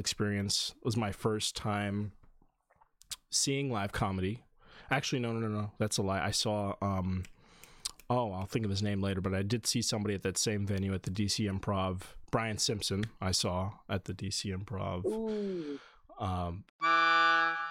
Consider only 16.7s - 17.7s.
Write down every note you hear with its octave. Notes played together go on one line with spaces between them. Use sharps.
E3 D6